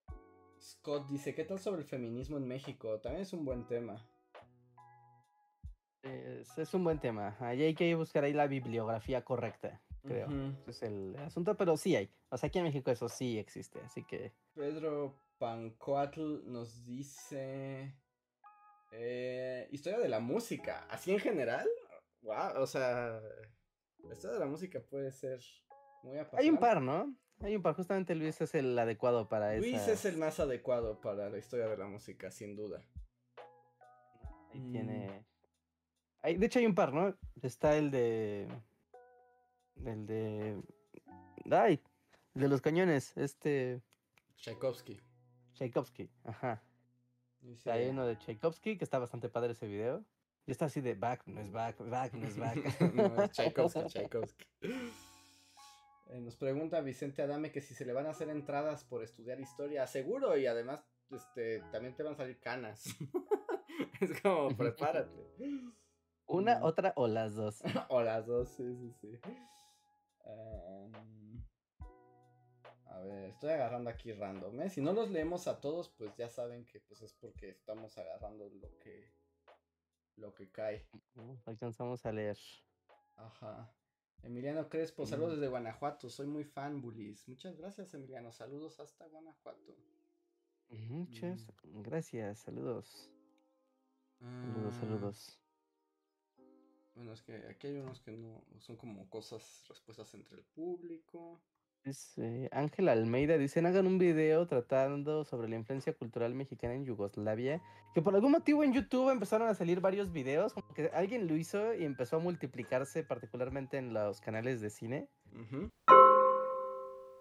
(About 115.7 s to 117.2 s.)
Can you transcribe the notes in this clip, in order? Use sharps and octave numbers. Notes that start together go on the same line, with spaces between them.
G4 C5 C6 E6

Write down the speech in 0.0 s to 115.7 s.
Scott dice, ¿qué tal sobre el feminismo en México? También es un buen tema. Es, es un buen tema. Ahí hay que buscar ahí la bibliografía correcta, creo. Ese es el asunto, pero sí hay. O sea, aquí en México eso sí existe, así que... Pedro Pancoatl nos dice... eh, historia de la música. ¿Así en general? Wow, o sea... La historia de la música puede ser muy apasionante. Hay un par, ¿no? Hay un par. Justamente Luis es el adecuado para Luis esas- es el más adecuado para la historia de la música, sin duda. Ahí Mm. tiene... Hay- de hecho hay un par, ¿no? Está el de... El de... ¡Ay! El de los cañones. Este... Tchaikovsky. Tchaikovsky. Ajá. Hay uno de Tchaikovsky que está bastante padre ese video. Y está así de back, no es back, back, no es back. no, es Tchaikovsky, Tchaikovsky. Eh, nos pregunta Vicente Adame que si se le van a hacer entradas por estudiar historia. Seguro, y además este, también te van a salir canas. es como, prepárate. Una, Mm. otra o las dos. o las dos, sí, sí, sí. Em, a ver, estoy agarrando aquí random. ¿eh? Si no los leemos a todos, pues ya saben que pues es porque estamos agarrando lo que lo que cae. Uh, Alcanzamos a leer. Ajá. Emiliano Crespo, saludos Mm. desde Guanajuato. Soy muy fan, Bulis. Muchas gracias, Emiliano. Saludos hasta Guanajuato. Muchas gracias, saludos. Saludos, Ah, saludos. Bueno, es que aquí hay unos que no son como cosas, respuestas entre el público. Dice Ángel Almeida, dicen hagan un video tratando sobre la influencia cultural mexicana en Yugoslavia. Que por algún motivo en YouTube empezaron a salir varios videos, como que alguien lo hizo y empezó a multiplicarse particularmente en los canales de cine.